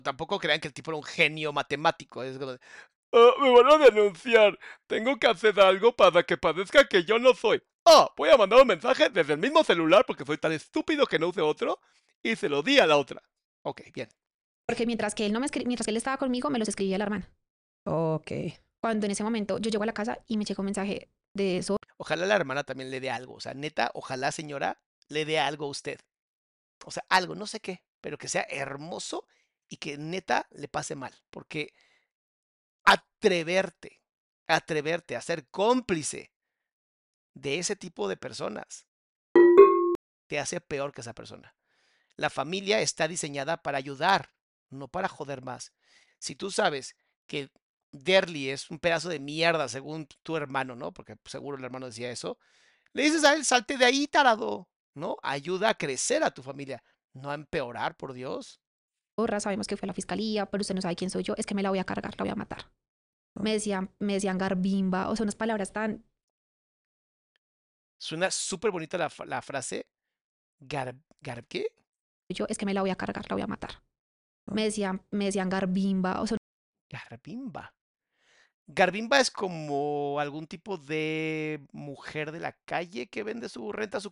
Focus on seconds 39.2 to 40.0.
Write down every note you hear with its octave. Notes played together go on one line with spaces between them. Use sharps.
F4
G4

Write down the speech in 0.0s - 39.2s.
Tampoco crean que el tipo era un genio matemático. Es como de, "Ah, me van a denunciar. Tengo que hacer algo para que parezca que yo no soy. Ah, voy a mandar un mensaje desde el mismo celular porque soy tan estúpido que no use otro y se lo di a la otra. Ok, bien. Porque mientras que él no me escri- mientras que él estaba conmigo, me los escribía la hermana. Ok. Cuando en ese momento yo llego a la casa y me llegó un mensaje de eso. Ojalá la hermana también le dé algo. O sea, neta, ojalá señora le dé algo a usted. O sea, algo, no sé qué, pero que sea hermoso y que neta le pase mal. Porque atreverte, atreverte a ser cómplice de ese tipo de personas